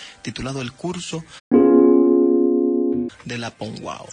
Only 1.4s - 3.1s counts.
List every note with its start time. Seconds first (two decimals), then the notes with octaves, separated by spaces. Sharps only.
1.52 B3 C#4 F4 G#4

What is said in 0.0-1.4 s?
titulado El curso